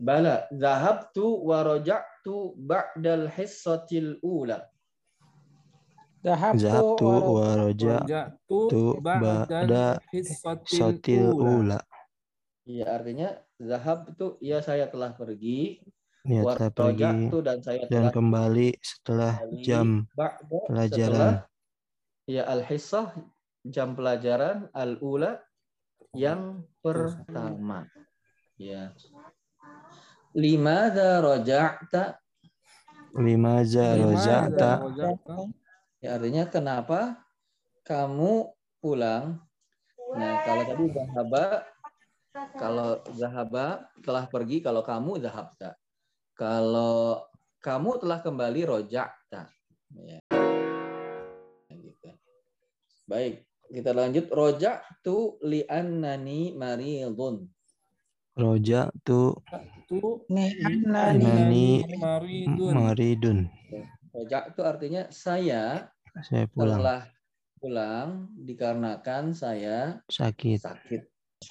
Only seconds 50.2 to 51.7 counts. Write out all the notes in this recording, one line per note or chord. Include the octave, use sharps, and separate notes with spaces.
C#3 E3 A#3 F#4 A#4 C#5